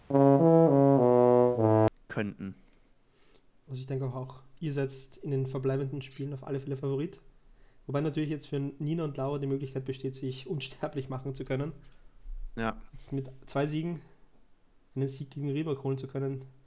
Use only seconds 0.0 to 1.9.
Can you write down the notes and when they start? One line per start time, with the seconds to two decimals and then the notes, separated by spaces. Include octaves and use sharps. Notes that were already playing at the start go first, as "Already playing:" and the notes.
0.10 C#3
0.39 E3
0.68 C#3
0.98 B2
1.57 A2